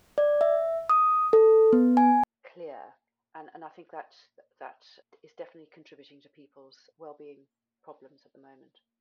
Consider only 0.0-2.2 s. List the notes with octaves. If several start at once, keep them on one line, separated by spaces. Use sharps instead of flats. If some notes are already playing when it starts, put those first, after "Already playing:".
D5
E5
D#6
A4
B3
G#5